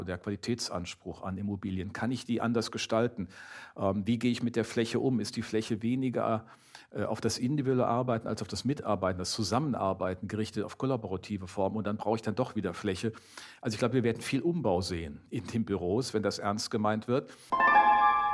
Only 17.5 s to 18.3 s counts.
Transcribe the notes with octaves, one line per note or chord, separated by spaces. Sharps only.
C6
A5
D6
G#5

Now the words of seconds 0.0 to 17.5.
oder der Qualitätsanspruch an Immobilien. Kann ich die anders gestalten? Ähm, wie gehe ich mit der Fläche um? Ist die Fläche weniger auf das individuelle Arbeiten als auf das Mitarbeiten, das Zusammenarbeiten gerichtet auf kollaborative Formen und dann brauche ich dann doch wieder Fläche. Also ich glaube, wir werden viel Umbau sehen in den Büros, wenn das ernst gemeint wird.